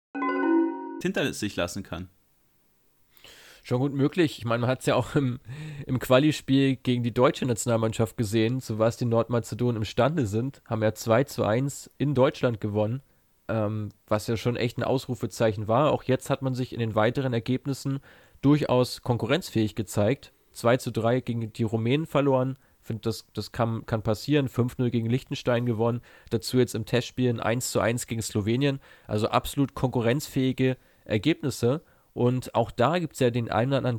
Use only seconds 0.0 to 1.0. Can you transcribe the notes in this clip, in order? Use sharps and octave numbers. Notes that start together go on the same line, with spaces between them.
C#4
F#4
C5
C#4
E4